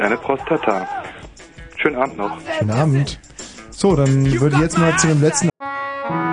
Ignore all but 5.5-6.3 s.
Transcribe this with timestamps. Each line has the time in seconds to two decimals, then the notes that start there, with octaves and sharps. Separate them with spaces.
5.61 C#4
6.04 A#3
6.09 E3 B3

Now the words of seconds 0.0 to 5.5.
eine Prostata. Schönen Abend noch. Schönen Abend. So, dann würde ich jetzt mal zu dem letzten